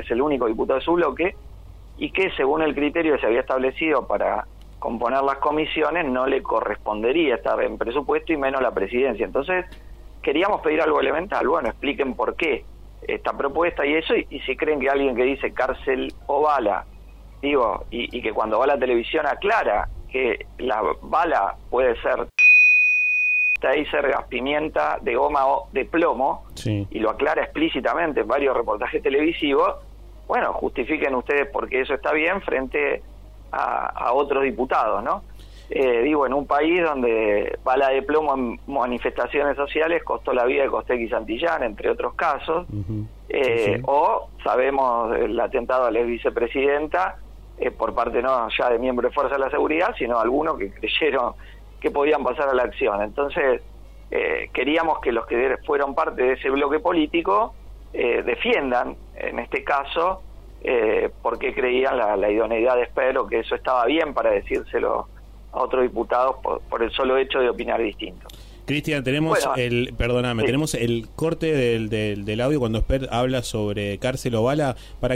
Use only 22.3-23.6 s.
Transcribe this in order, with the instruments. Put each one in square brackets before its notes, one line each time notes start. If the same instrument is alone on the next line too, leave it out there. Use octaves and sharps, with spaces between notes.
[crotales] D#7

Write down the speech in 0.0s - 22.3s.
es el único diputado de su bloque, y que según el criterio que se había establecido para componer las comisiones, no le correspondería estar en presupuesto y menos la presidencia. Entonces, queríamos pedir algo elemental. Bueno, expliquen por qué esta propuesta y eso, y, y si creen que alguien que dice cárcel o bala, digo, y, y que cuando va a la televisión aclara que la bala puede ser